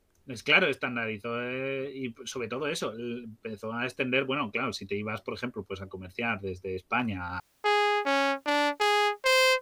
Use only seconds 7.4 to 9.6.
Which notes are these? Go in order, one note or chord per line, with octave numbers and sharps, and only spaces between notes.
G#4
C#4
D4
G#4
C5